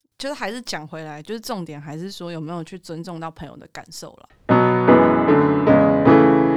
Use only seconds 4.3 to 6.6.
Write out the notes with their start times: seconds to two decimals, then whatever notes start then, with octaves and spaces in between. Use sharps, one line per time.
4.49 B2 F#3 B3
4.88 F#2 E3 G#3 B3 B4
5.27 F#2 D3 A3
5.67 E2 C#3 G#3
6.05 C#3 E3 A3